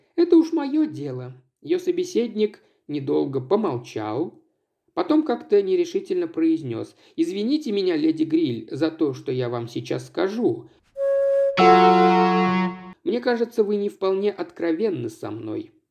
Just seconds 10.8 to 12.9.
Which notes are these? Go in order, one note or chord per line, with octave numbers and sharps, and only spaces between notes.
C#5
F#3 F4 A4 F#5 E6